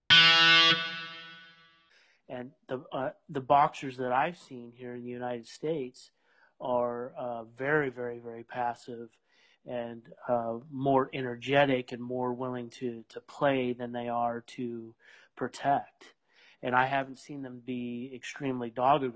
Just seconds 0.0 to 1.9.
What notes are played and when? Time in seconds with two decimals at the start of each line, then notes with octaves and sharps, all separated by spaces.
0.11 E3